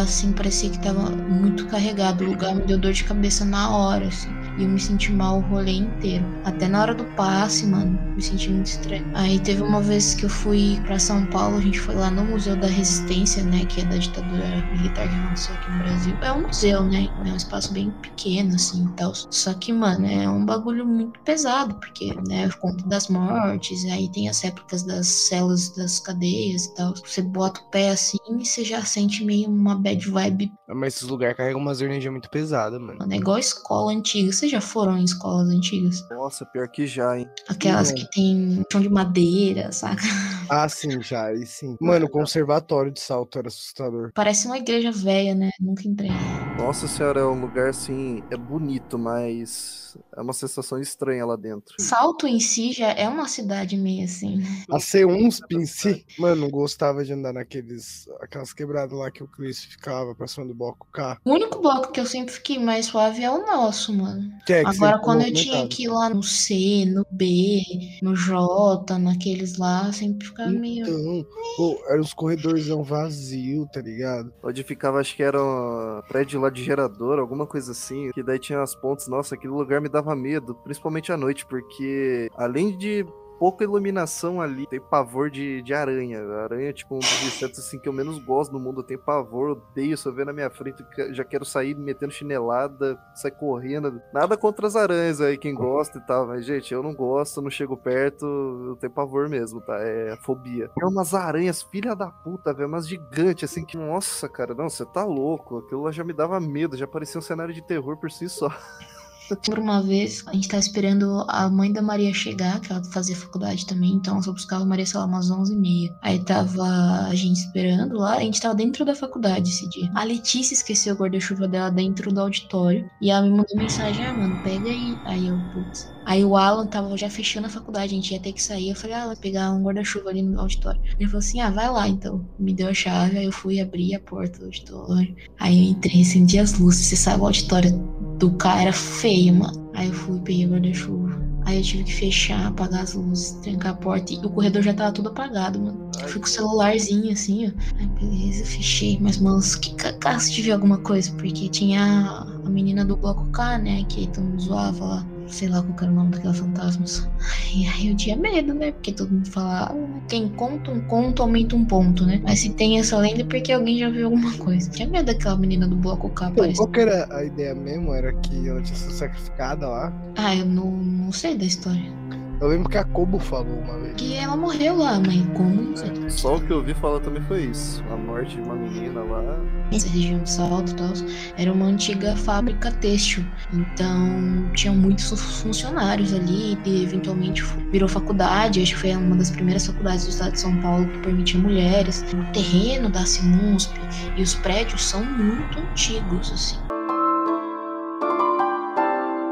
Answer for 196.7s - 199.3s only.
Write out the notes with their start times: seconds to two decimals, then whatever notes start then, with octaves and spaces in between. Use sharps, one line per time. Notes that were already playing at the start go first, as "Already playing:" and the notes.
Already playing: A3 D4 E4 C5 D5
196.89 C6 E6
197.26 A3 E4
198.01 A3 D4 F4 D6
198.10 C6
198.19 B5 D6
198.39 G5 B5
198.76 G3 C4 E4 F5 A5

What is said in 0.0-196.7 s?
assim, parecia que tava muito carregado. O lugar me deu dor de cabeça na hora, assim. E eu me senti mal o rolê inteiro. Até na hora do passe, mano, me senti muito estranho. Aí teve uma vez que eu fui para São Paulo, a gente foi lá no Museu da Resistência, né? Que é da ditadura militar que aconteceu aqui no Brasil. É um museu, né? É um espaço bem pequeno, assim e tal. Só que, mano, é um bagulho muito pesado, porque, né, conta das mortes, aí tem as réplicas das celas das cadeias e tal. Você bota o pé assim e você já sente meio uma bad vibe. Mas esses lugares carregam umas energias muito pesadas, mano. É igual escola antiga. Você vocês já foram em escolas antigas? Nossa, pior que já, hein? Aquelas que tem chão de madeira, saca? Ah, sim, já, e sim. Mano, o conservatório de salto era assustador. Parece uma igreja velha, né? Nunca entrei. Nossa senhora, é um lugar assim, é bonito, mas é uma sensação estranha lá dentro. Salto em si já é uma cidade meio assim. A C1 em si, mano, não gostava de andar naqueles. aquelas quebradas lá que o Chris ficava passando do bloco K. O único bloco que eu sempre fiquei mais suave é o nosso, mano. Que é que Agora, quando eu movimentado. tinha que ir lá no C, no B, no J, naqueles lá, sempre ficava meio. Então, pô, eram os corredorzão vazio, tá ligado? Onde ficava, acho que era um prédio lá de gerador, alguma coisa assim. Que daí tinha as pontes. Nossa, aquele lugar me dava medo, principalmente à noite, porque além de pouca iluminação ali, tem pavor de, de aranha. Aranha é tipo um dos insetos assim, que eu menos gosto no mundo. Eu tenho pavor, odeio. Eu ver na minha frente, já quero sair metendo chinelada, sair correndo. Nada contra as aranhas aí, quem gosta e tal. Mas, gente, eu não gosto, não chego perto. Eu tenho pavor mesmo, tá? É fobia. É umas aranhas, filha da puta, velho. Umas gigantes, assim, que, nossa, cara, não, você tá louco. Aquilo já me dava medo, já parecia um cenário de terror por si só. Por uma vez, a gente tava esperando a mãe da Maria chegar, que ela fazia faculdade também, então só buscava a Maria, sei lá, umas 11h30. Aí tava a gente esperando lá, a gente tava dentro da faculdade esse dia. A Letícia esqueceu o guarda-chuva dela dentro do auditório, e ela me mandou mensagem, ah, mano, pega aí. Aí eu, putz. Aí o Alan tava já fechando a faculdade, a gente ia ter que sair. Eu falei, ah, vai pegar um guarda-chuva ali no auditório. Ele falou assim, ah, vai lá então. Me deu a chave, aí eu fui abrir a porta do auditório. Aí eu entrei, acendi as luzes. Você sabe, o auditório do cara era feio, mano. Aí eu fui, peguei o guarda-chuva. Aí eu tive que fechar, apagar as luzes, trancar a porta. E o corredor já tava tudo apagado, mano. Eu fui com o celularzinho assim, ó. Aí beleza, fechei. Mas, mano, que cagaço de ver alguma coisa. Porque tinha a menina do bloco K, né? Que todo mundo zoava lá. Sei lá qual era o nome daquela fantasmas. Aí, aí eu tinha medo, né? Porque todo mundo fala, ah, quem conta um conto aumenta um ponto, né? Mas se tem essa lenda é porque alguém já viu alguma coisa. Tinha medo daquela menina do bloco K Pô, qual que era a ideia mesmo? Era que ela tinha sido sacrificada lá. Ah, eu não, não sei da história. Eu lembro que a Kobo falou uma vez. Que ela morreu lá, mas como? Sei. Só o que eu ouvi falar também foi isso. A morte de uma menina lá. Essa região de Salto e tal, era uma antiga fábrica têxtil. Então, tinha muitos funcionários ali e eventualmente virou faculdade. Acho que foi uma das primeiras faculdades do estado de São Paulo que permitia mulheres. O terreno da Simunsp e os prédios são muito antigos, assim.